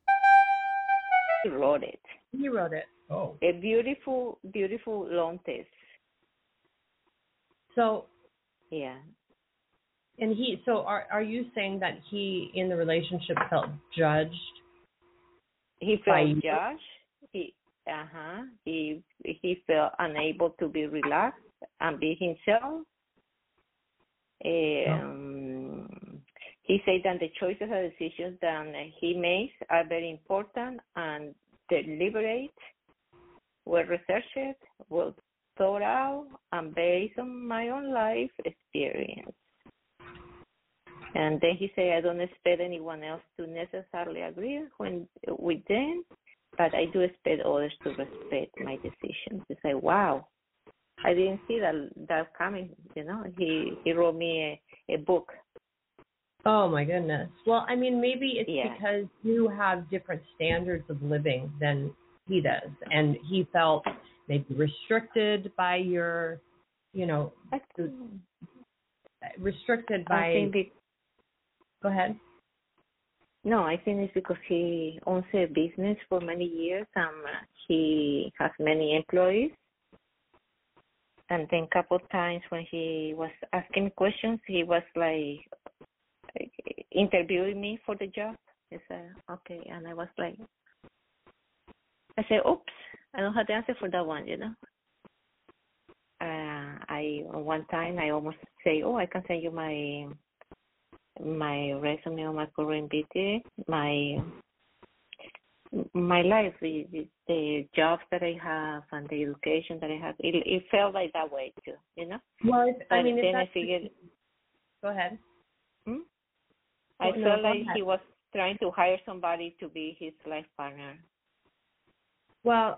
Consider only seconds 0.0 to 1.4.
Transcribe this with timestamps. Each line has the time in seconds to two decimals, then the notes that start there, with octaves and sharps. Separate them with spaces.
0.08 G5
0.23 G5
0.88 G5
1.12 F#5
1.28 E5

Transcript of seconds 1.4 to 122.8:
wrote it. He wrote it. Oh, A beautiful, beautiful long test. So Yeah. and he. So are are you saying that he in the relationship felt judged? he by felt you? judged. He uh huh. He he felt unable to be relaxed and be himself. Um, he said that the choices and decisions that he makes are very important and deliberate, well researched, well thought out, and based on my own life experience. And then he said, I don't expect anyone else to necessarily agree when with them, but I do expect others to respect my decisions. To say, wow, I didn't see that that coming. You know, he he wrote me a, a book. Oh my goodness. Well, I mean, maybe it's Yeah. because you have different standards of living than he does, and he felt maybe restricted by your, you know, restricted by. Be, go ahead. No, I think it's because he owns a business for many years and uh, he has many employees. And then a couple of times when he was asking questions, he was like interviewing me for the job. He said, okay. And I was like, I said, oops, I don't have the answer for that one, you know. Uh, I one time I almost say, oh, I can send you my my resume my current BT, my my life, the, the, the jobs that I have and the education that I have. It, it felt like that way too, you know. Well, I mean, then I figured go ahead. Hmm? I No, felt like ahead. he was trying to hire somebody to be his life partner. Well,